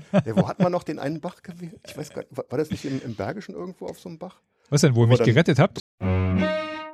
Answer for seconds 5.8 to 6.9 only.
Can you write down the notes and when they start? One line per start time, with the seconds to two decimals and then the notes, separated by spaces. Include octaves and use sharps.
6.02 F#2
6.39 D#4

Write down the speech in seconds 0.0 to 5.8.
Ja, wo hat man noch den einen Bach gewählt? Ich weiß gar nicht, war das nicht im, im Bergischen irgendwo auf so einem Bach? Was denn, wo ihr Wo mich dann- gerettet habt?